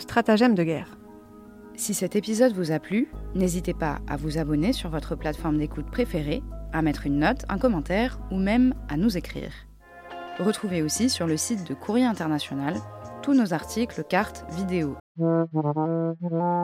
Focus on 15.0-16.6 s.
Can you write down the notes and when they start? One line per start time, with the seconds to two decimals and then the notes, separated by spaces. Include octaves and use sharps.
15.17 E3
15.52 D#3
15.63 D3
15.75 D#3
15.86 E3
16.20 F3
16.30 E3
16.40 F3